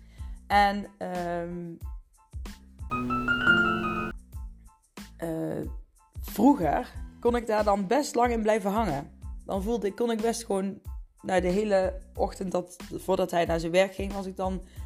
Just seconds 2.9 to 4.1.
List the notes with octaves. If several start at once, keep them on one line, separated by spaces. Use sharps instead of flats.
B2 D#6
E6
F6
F#6
A2 F3 F6
F6
E6
D#6
D#6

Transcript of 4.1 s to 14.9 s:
uh, vroeger, kon ik daar dan best lang in blijven hangen. Dan voelde ik, kon ik best gewoon, nou, de hele ochtend dat, voordat hij naar zijn werk ging, was ik dan